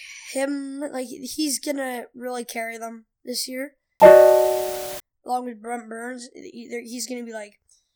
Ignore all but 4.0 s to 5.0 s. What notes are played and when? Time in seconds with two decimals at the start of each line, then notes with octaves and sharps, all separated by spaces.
4.02 F#4 D5 D#5 A5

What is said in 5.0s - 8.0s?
along with Brent Burns. He's gonna be like,